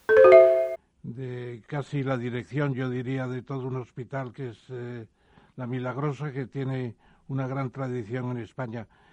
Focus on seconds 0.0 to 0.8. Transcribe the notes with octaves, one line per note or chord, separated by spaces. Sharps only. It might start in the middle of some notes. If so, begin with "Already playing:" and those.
A4
C5
F#4
E5